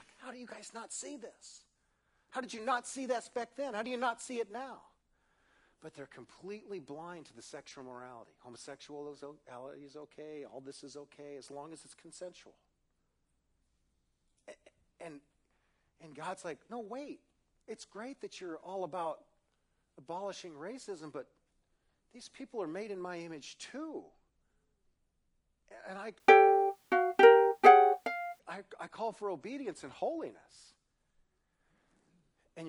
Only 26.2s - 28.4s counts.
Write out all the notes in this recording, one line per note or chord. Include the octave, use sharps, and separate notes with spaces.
G4 A4 C#5
F#4 F5
G4 A#4
G4 G#4 C#5 F#5
F5